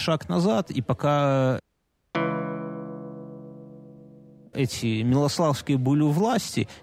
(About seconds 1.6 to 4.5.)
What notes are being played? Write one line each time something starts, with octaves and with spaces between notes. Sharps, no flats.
C#2 E3